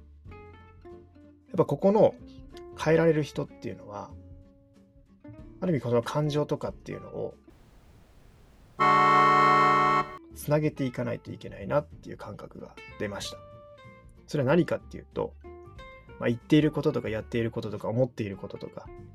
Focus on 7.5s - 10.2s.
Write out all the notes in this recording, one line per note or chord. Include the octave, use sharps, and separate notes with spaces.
D3 G#3 F#4 A4 C6